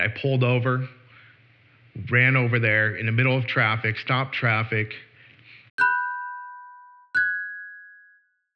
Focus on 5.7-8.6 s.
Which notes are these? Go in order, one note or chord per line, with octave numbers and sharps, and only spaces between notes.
B5 F#6 G6
F#6 G#6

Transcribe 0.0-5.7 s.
I pulled over, ran over there in the middle of traffic, stopped traffic.